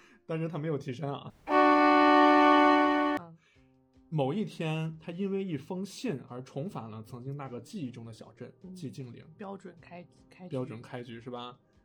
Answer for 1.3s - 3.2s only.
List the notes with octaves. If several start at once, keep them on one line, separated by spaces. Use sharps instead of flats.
D4 F#4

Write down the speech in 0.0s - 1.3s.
但是他没有替身啊。